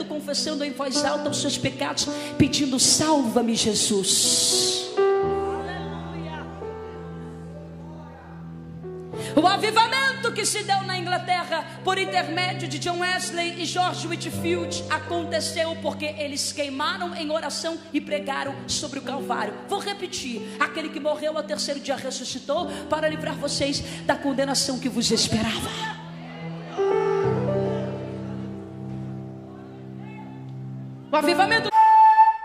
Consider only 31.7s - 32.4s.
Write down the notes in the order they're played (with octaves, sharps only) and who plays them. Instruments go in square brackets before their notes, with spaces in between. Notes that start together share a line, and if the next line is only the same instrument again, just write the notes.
[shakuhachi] A5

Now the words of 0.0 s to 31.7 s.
confessando em voz alta os seus pecados, pedindo: Salva-me, Jesus. O avivamento que se deu na Inglaterra por intermédio de John Wesley e George Whitfield aconteceu porque eles queimaram em oração e pregaram sobre o Calvário. Vou repetir: aquele que morreu ao terceiro dia ressuscitou para livrar vocês da condenação que vos esperava. O avivamento